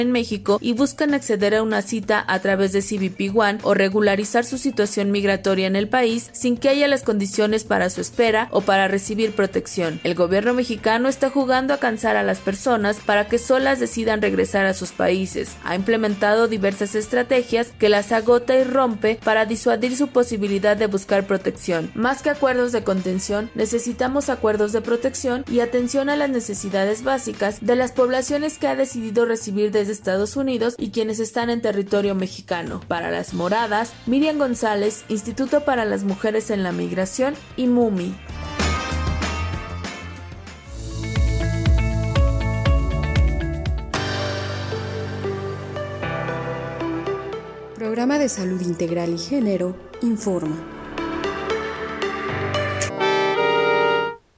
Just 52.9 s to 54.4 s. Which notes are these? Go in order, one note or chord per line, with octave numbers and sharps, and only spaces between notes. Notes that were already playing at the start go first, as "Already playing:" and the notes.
Already playing: C3 D#3 G3
G4 A4
F#2 D3 G3 G#4 A#4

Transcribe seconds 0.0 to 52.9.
en México y buscan acceder a una cita a través de CBP One o regularizar su situación migratoria en el país sin que haya las condiciones para su espera o para recibir protección. El gobierno mexicano está jugando a cansar a las personas para que solas decidan regresar a sus países. Ha implementado diversas estrategias que las agota y rompe para disuadir su posibilidad de buscar protección. Más que acuerdos de contención, necesitamos acuerdos de protección y atención a las necesidades básicas de las poblaciones que ha decidido recibir desde Estados Unidos y quienes están en territorio mexicano. Para las moradas, Miriam González, Instituto para las Mujeres en la Migración y MUMI. Programa de Salud Integral y Género informa.